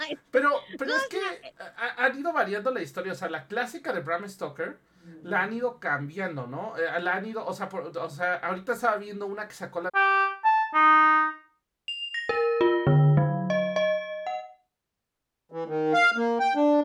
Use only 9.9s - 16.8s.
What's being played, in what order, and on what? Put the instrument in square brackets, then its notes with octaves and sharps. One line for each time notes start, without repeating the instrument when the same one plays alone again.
[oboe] G4
A5
D#4
[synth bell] F7
A#6
A#4
F4
D3
F#3
D#5
D#5
F#5
[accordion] E3
D#3
F5
A#3
G5
D4